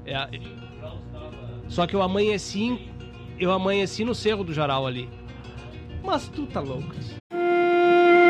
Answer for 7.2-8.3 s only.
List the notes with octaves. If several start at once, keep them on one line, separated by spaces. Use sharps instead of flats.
F4